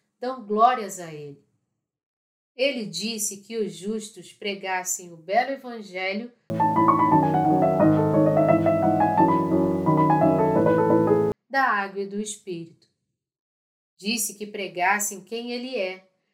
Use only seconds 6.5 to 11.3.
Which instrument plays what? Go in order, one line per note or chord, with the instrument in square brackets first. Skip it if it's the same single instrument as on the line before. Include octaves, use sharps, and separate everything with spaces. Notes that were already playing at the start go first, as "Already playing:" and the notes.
Already playing: [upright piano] A2 E3
A5
A2 E3 B5
C#6
B5
F#2 D#3 A5
G#5
F#5
D#3 F#5
F#2
E5
G#2 D#5
D#3
A4
G#2 D#3 C#5
D#5
E5
G#2 E3 E5
E5
G#2 E3 F#5
G#5
F#2 E3 A5
B5
F#2 E3
F#2 D#3 B5
B5
G#5
F#2 D#3 E5
A4
A2 B4
E3
B4
A4
A2 E3 B4
G#4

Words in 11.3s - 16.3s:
da água e do Espírito. Disse que pregassem quem Ele é,